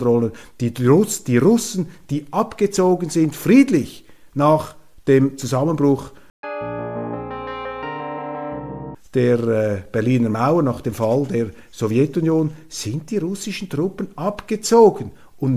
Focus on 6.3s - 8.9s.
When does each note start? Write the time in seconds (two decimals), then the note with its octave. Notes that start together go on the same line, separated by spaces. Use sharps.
6.43 D4 G#4 G#5
6.61 A#1
6.79 A#1
6.95 A#2
7.13 C4
7.31 C4
7.47 C4
7.65 C4
7.83 D3 A#4 A#5
8.00 D3
8.18 D3
8.35 D3
8.52 C2
8.69 C2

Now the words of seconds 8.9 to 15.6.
der äh, Berliner Mauer, nach dem Fall der Sowjetunion, sind die russischen Truppen abgezogen. Und